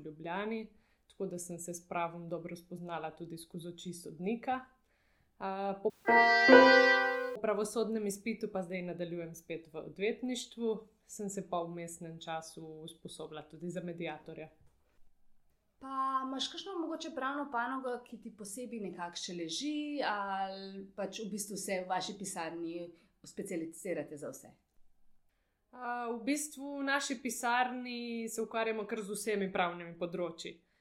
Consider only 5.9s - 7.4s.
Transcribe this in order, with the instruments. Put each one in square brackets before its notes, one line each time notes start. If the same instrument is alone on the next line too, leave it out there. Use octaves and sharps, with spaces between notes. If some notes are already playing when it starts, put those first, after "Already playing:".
[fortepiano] A#3 [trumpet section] G4
[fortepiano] C4 B4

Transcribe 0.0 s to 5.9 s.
v Ljubljani, tako da sem se s pravom dobro spoznala tudi skozi oči sodnika. Uh, po